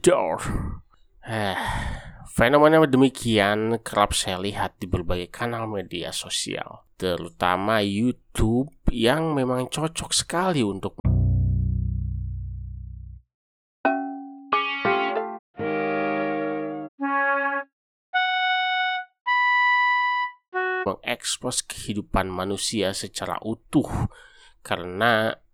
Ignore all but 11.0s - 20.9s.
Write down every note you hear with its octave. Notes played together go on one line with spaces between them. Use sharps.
B1 F#2
C#4 F#4 E5
C#4 G#4 D6
A3 C4 F4 G4
A4 F5
D#3 G#3 G4 A#4 C#5 F5
C#4
F#5
B5
F#4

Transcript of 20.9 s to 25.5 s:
mengekspos kehidupan manusia secara utuh karena